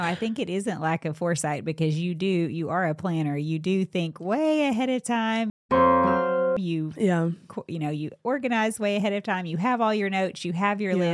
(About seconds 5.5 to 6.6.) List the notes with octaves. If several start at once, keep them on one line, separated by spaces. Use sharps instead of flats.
F2 F3 C#5 C6
F#3 C5 F6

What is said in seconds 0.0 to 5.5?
I think it isn't lack of foresight because you do, you are a planner. You do think way ahead of time.